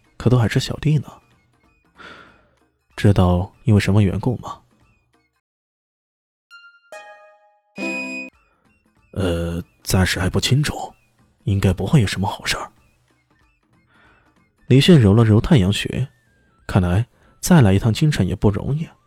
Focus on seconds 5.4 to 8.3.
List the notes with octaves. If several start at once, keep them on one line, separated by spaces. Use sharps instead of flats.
F6
D#5 G#5
G3 C4 E4 D#7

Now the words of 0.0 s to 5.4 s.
可都还是小弟呢。知道因为什么缘故吗？